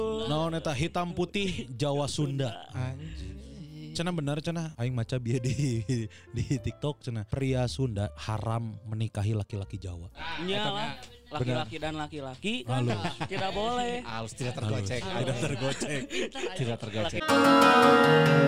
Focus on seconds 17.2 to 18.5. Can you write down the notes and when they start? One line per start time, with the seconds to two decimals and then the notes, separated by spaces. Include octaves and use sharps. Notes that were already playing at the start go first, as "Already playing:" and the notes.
Already playing: D#4
17.28 A#3 C#4
17.44 C#4 E4
17.61 B3 D#4
17.82 A#3 C#4
18.04 D#3
18.26 C#3